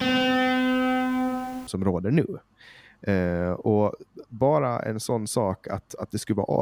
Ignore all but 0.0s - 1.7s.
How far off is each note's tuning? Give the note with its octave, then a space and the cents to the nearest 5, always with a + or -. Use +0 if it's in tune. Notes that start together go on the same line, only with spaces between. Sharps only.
C4 -40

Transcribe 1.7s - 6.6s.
som råder nu. Uh, och bara en sån sak att, att det skulle vara